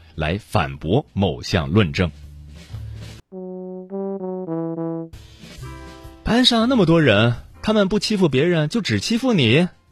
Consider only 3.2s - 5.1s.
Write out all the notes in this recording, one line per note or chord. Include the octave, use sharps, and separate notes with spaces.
F#3
G3
F#3
E3
E3